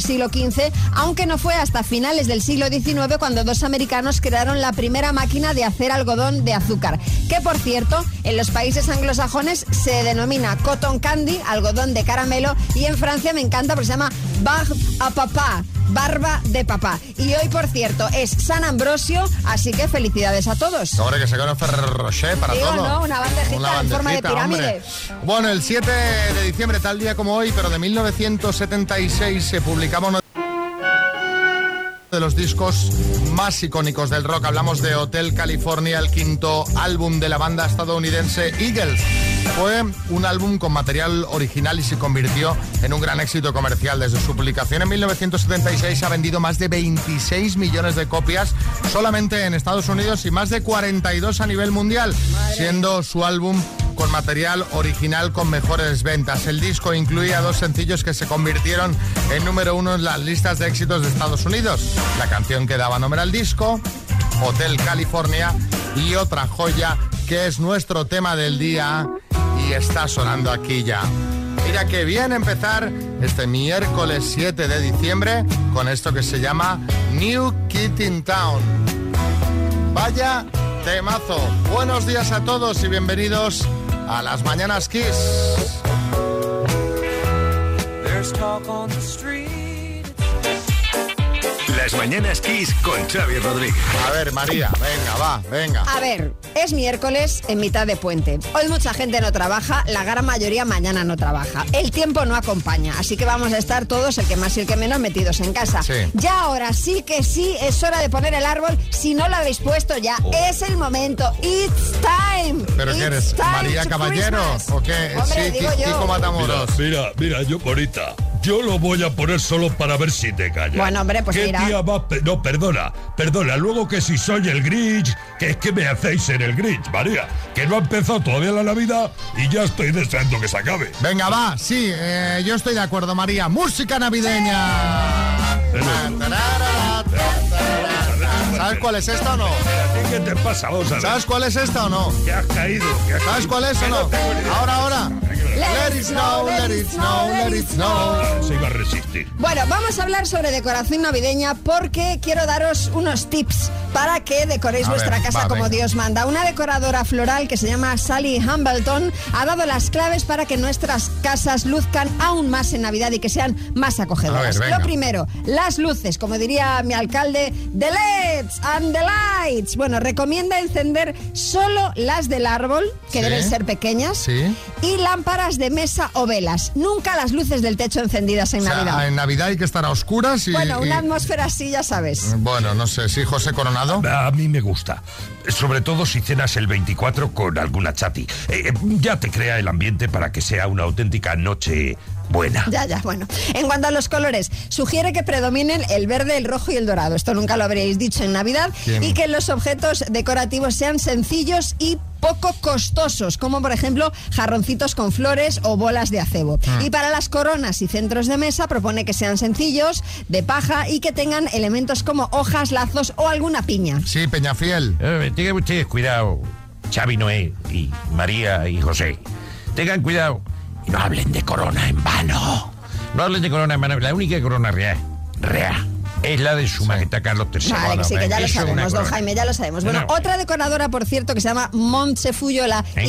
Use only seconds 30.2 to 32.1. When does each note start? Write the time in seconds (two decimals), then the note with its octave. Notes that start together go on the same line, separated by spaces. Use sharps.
30.36 F4
30.79 C#5 F#5
31.16 F#4 F#5